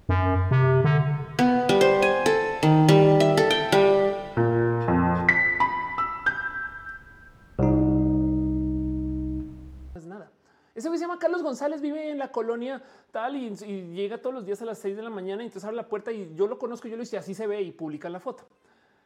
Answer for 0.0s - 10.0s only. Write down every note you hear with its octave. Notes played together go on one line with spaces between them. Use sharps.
F#2
C3
D3
B3
G3
C5
G#5
A4
D#3
G3
E5
A4
G5
G3
A#2
F2
B6
B5
E6
G6
C2 D#4